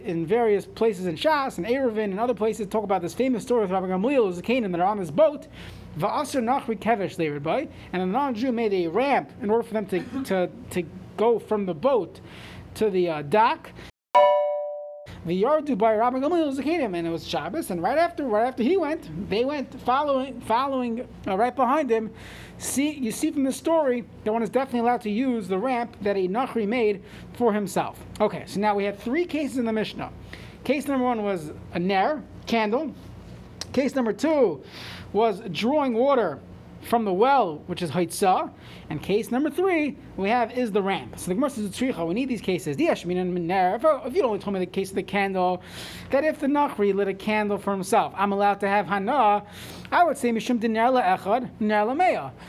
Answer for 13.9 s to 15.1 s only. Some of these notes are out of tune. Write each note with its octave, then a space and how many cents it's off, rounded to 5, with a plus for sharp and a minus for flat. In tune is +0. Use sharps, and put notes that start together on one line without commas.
D5 +0 F#5 +0 B5 -15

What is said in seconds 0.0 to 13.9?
in various places in Shas and Eruvin and other places. Talk about this famous story of Rabbi Gamliel, is the kingdom that are on this boat. Va'asr Nachri Kevesh Leirbai, and a non-Jew made a ramp in order for them to, to, to go from the boat to the uh, dock.